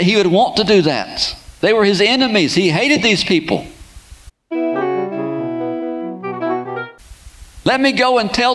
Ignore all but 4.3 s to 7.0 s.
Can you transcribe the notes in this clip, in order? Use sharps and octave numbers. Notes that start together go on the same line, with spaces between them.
B3 E4
C#3 G4
F#4
G3
E4
C#3
B2
B3
B3
F#3
B2 G4
F#4
B2 E4
F#4
B2 G4
A#4